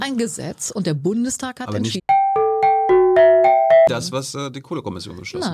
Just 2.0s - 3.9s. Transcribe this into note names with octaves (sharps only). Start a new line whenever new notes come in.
G5
A4
G5
F#4
E5
G5
E5